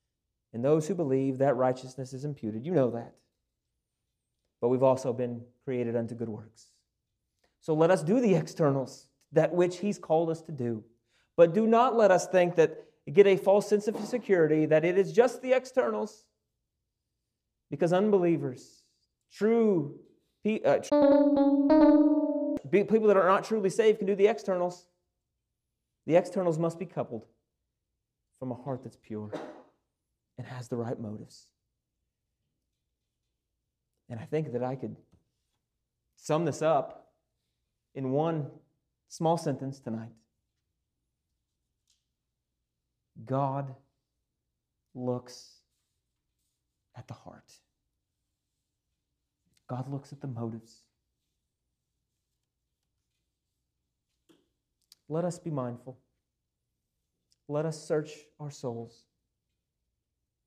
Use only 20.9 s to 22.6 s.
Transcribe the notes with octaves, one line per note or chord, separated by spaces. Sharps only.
D4
C#4
D4
C#4
D#4
D4